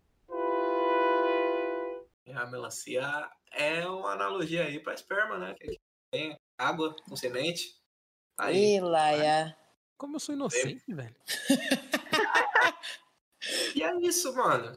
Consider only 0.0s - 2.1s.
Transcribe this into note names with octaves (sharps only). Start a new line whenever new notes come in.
E4 F4 G4 B4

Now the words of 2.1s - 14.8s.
E a melancia é uma analogia aí para esperma, né? Que tem água com semente. Aí. Ih, Laia. Como eu sou inocente, velho. E é isso, mano.